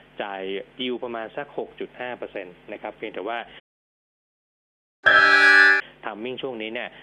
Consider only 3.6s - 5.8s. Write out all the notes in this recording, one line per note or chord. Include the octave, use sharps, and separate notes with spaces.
D4 G4 G#5 E6 G6 G#6